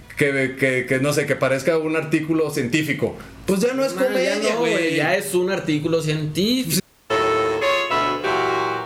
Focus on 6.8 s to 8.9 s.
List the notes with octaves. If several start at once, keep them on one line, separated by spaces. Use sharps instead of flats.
D#2 A2 F#3 A4
F4 G#4 C#5
D2 B2 B4 E5
A#2 E3 F#3 F#4 G4